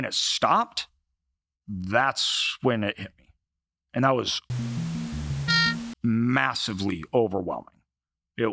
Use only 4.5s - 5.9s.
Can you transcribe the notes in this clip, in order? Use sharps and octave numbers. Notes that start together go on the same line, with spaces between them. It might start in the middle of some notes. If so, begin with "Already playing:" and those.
Already playing: B2
A#3
E3
A#3
D2
C#3
E3 A#4
A#3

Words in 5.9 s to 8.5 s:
massively overwhelming. It